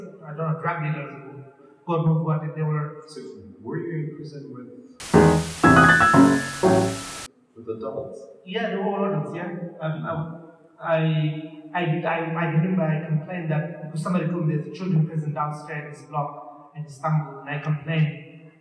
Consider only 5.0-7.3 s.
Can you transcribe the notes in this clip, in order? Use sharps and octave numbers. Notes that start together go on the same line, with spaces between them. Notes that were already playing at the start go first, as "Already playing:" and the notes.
E2 D#3 G#3
E2 C3 E3 E6 G#6
D#6 F#6
G#6
F#6 A6
E6 G#6
F#1 F#2 C#3
A1 A2 F#3